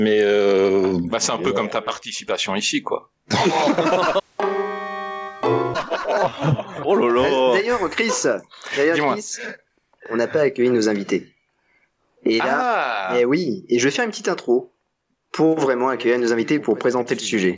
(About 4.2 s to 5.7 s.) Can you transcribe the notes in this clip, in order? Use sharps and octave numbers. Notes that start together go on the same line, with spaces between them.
G3 G#3 G4 D#5 C#6
B2 C#4 F4 A4 B4 C#6